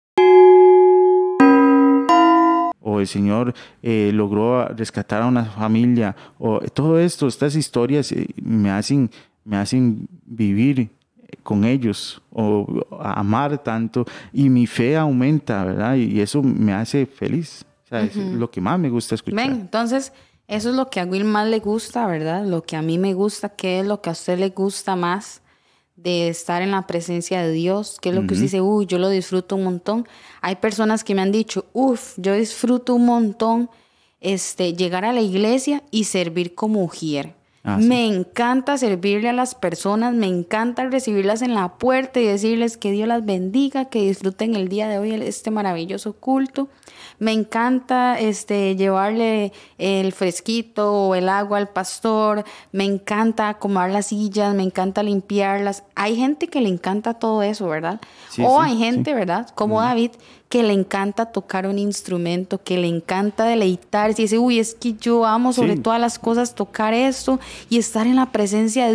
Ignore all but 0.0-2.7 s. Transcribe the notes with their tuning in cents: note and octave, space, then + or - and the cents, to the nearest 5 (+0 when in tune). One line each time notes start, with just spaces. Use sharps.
F#4 -10 G#5 +20
C#4 -10 A#4 +35 B5 +0
E4 +0 F5 +0 B5 +35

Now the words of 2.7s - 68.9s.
O el Señor eh, logró rescatar a una familia. O todo esto, estas historias eh, me hacen, me hacen vivir con ellos o amar tanto y mi fe aumenta, ¿verdad? Y eso me hace feliz. O sea, es lo que más me gusta escuchar. Ven, entonces, eso es lo que a Will más le gusta, ¿verdad? Lo que a mí me gusta, ¿qué es lo que a usted le gusta más de estar en la presencia de Dios? ¿Qué es lo que usted dice? Uy, yo lo disfruto un montón. Hay personas que me han dicho, uff, yo disfruto un montón este, llegar a la iglesia y servir como ujier. Ah, sí. me encanta servirle a las personas, me encanta recibirlas en la puerta y decirles que Dios las bendiga, que disfruten el día de hoy este maravilloso culto. Me encanta este, llevarle el fresquito o el agua al pastor, me encanta acomodar las sillas, me encanta limpiarlas. Hay gente que le encanta todo eso, ¿verdad? Sí, o sí, hay gente. ¿verdad? Como David, que le encanta tocar un instrumento, que le encanta deleitarse y dice, uy, es que yo amo sobre Sí. todas las cosas tocar esto y estar en la presencia de